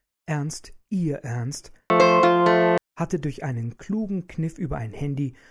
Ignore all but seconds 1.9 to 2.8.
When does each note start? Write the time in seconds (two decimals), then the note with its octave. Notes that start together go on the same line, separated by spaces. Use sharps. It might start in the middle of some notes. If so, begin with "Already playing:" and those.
Already playing: F3 A3
2.00 C5
2.23 F3 F4
2.46 A3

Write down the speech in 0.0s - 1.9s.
Ernst, ihr Ernst,